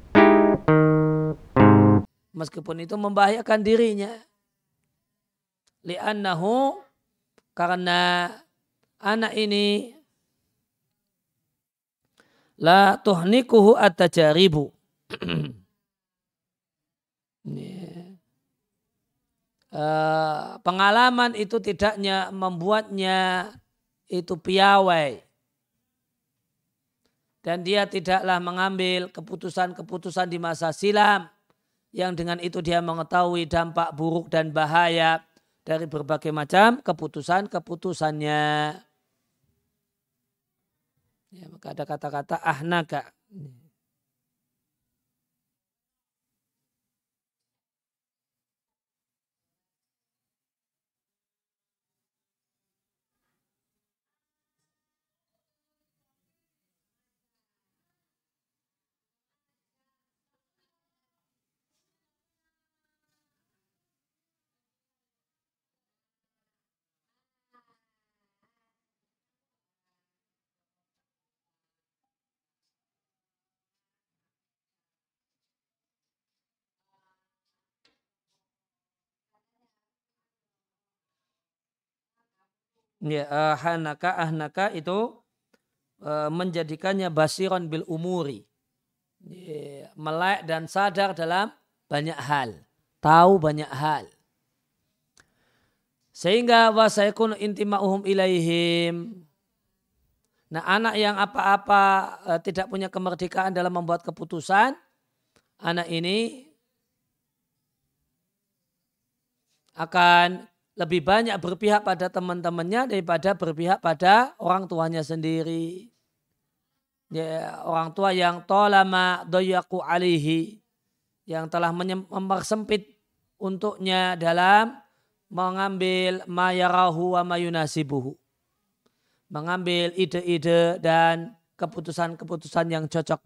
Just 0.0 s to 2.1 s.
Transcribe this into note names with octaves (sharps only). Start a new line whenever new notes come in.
G#3 D#4 E4 G4
D#3
G#2 C3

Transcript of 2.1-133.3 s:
Meskipun itu membahayakan dirinya. Li'annahu karena anak ini la tuhnikuhu at-tajaribu. uh, pengalaman itu tidaknya membuatnya itu piawai. Dan dia tidaklah mengambil keputusan-keputusan di masa silam yang dengan itu dia mengetahui dampak buruk dan bahaya dari berbagai macam keputusan-keputusannya. Ya, maka ada kata-kata ahnaka. Ya uh, hanaka ahnaka itu uh, menjadikannya basiron bil umuri. Ya, melek dan sadar dalam banyak hal tahu banyak hal. Sehingga wasaikun intima'uhum ilaihim. Nah anak yang apa-apa uh, tidak punya kemerdekaan dalam membuat keputusan anak ini akan lebih banyak berpihak pada teman-temannya daripada berpihak pada orang tuanya sendiri. Ya, orang tua yang tolama doyaku alihi yang telah mempersempit untuknya dalam mengambil mayarahu wa mayunasibuhu. Mengambil ide-ide dan keputusan-keputusan yang cocok